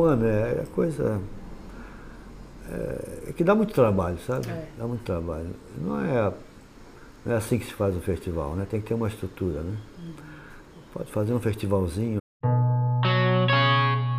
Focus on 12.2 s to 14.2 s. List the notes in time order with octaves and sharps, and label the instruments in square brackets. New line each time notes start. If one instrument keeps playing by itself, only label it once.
[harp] B2
[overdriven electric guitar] F#3
G#4 C#5